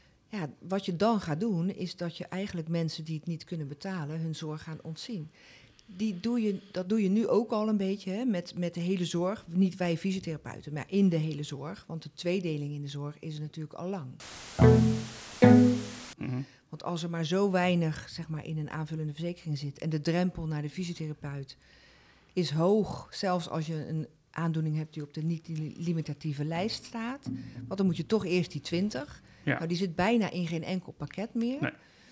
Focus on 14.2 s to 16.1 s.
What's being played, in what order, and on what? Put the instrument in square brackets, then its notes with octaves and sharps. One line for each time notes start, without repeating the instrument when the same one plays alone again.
[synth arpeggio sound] E2 B2 A3
A2 G#3 B3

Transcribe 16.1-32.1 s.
Mhm. Want als er maar zo weinig zeg maar, in een aanvullende verzekering zit en de drempel naar de fysiotherapeut is hoog, zelfs als je een aandoening hebt die op de niet-limitatieve lijst staat, want dan moet je toch eerst die 20. Ja. Nou, die zit bijna in geen enkel pakket meer. Nee.